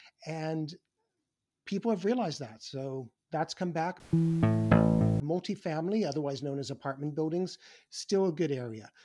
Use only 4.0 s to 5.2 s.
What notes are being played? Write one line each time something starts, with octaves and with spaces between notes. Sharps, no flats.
E3
A2
A1
A2